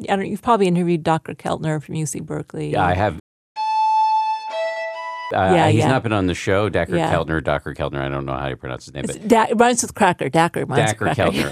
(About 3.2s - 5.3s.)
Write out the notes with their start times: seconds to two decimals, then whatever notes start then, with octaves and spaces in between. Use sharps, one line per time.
3.56 A5
4.50 E5
4.93 B5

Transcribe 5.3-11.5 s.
Uh, yeah, he's yeah. not been on the show. Dr. Yeah. Keltner, Dr. Keltner. I don't know how you pronounce his name, but da- it rhymes with cracker. Dacher. Dacher Keltner.